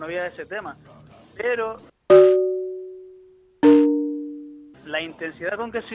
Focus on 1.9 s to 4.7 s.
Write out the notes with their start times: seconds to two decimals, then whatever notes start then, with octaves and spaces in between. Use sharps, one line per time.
2.10 F#4 D5
3.63 D4 A#4